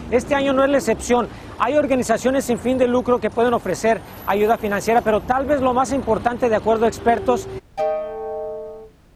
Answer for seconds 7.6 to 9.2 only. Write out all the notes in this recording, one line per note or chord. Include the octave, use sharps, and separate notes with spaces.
A3 D#4 D#5 G5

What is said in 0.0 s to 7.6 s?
Este año no es la excepción. Hay organizaciones sin fin de lucro que pueden ofrecer ayuda financiera, pero tal vez lo más importante, de acuerdo a expertos,